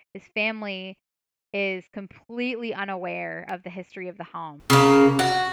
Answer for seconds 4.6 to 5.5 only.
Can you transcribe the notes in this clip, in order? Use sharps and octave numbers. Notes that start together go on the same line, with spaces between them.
C#3 A#3
F#4